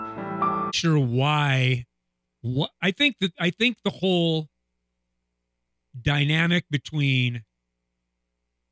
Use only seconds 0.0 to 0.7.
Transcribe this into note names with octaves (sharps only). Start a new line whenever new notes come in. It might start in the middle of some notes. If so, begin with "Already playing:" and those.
Already playing: A2 E6
E3 G3
A2 D6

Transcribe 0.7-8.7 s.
sure why. What I think that I think the whole dynamic between